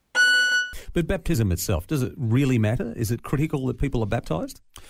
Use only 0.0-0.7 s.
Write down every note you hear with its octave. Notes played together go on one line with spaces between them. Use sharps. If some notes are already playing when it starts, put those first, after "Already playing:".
F#6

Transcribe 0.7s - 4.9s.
But baptism itself, does it really matter? Is it critical that people are baptized?